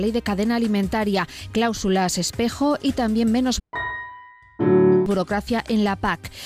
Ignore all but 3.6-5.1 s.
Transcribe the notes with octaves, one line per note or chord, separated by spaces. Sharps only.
B5 A#6
A2 D3 F#3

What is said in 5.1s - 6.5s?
burocracia en la PAC.